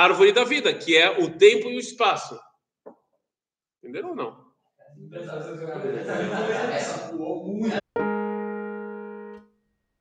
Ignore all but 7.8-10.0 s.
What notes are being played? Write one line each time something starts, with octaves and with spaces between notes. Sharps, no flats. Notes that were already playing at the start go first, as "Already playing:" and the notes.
G#3 A#4